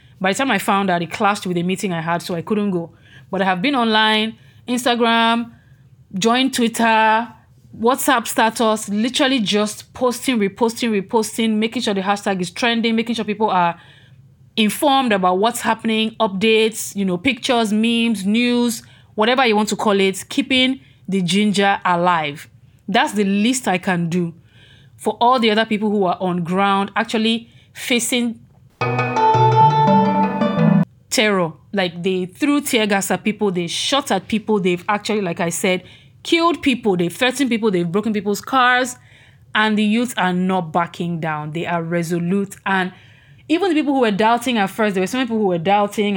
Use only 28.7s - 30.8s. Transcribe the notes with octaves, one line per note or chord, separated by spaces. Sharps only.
B2 B3
B3
A4
B2 A4
A4
D3
A4
G3 A4
D4
G3
B3
A3 D5
E3 B3
G3